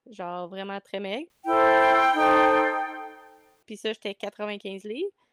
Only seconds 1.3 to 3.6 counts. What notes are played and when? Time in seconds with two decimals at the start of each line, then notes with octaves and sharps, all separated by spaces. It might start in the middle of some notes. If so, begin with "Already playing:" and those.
1.46 E4 A4 C5 G5
2.14 D#4 A4 C5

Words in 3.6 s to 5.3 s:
Puis ça, j'étais 95 livres.